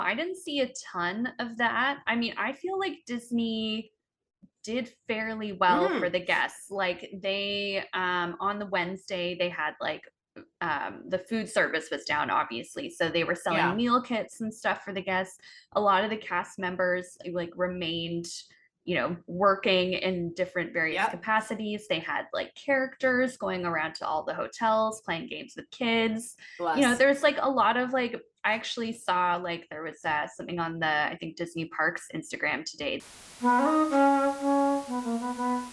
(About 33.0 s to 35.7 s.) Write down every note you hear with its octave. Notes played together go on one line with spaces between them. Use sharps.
B3
C#4
D#4
C#4
C#4
B3
A#3
B3
B3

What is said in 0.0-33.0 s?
I didn't see a ton of that. I mean, I feel like Disney did fairly well Mm. for the guests. Like they um on the Wednesday they had like um the food service was down obviously. So they were selling Yeah. meal kits and stuff for the guests. A lot of the cast members like remained you know working in different various Yep. capacities they had like characters going around to all the hotels playing games with kids Bless. you know there's like a lot of like i actually saw like there was uh, something on the i think disney parks instagram today.